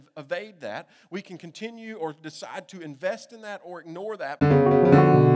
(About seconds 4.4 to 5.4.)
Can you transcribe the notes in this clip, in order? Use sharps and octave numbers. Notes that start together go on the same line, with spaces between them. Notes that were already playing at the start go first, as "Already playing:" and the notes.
D3
C#3 B3
C#3 F#4
C#3 F3
D3
F#4
B2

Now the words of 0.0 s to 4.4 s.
evade that. We can continue or decide to invest in that or ignore that.